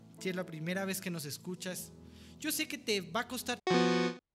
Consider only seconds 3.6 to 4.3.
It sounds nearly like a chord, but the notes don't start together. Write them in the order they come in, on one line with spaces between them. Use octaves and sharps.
F#4 F3 B3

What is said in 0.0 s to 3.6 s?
Si es la primera vez que nos escuchas, yo sé que te va a costar